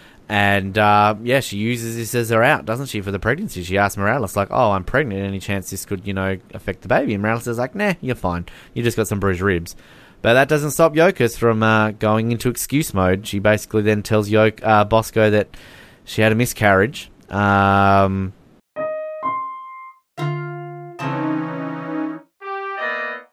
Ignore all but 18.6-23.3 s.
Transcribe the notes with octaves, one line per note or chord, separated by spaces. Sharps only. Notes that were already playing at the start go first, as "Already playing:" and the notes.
D#5
C6
D3 F4 F5
C#3 E3 C4 C#4 D#4 A5
G4
A#3 B3 E4 D5 D#5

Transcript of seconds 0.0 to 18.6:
And uh, yeah, she uses this as her out, doesn't she, for the pregnancy? She asks Morales, like, "Oh, I'm pregnant. Any chance this could, you know, affect the baby?" And Morales is like, "Nah, you're fine. You just got some bruised ribs." But that doesn't stop Yokas from uh, going into excuse mode. She basically then tells Yok uh, Bosco that she had a miscarriage, um,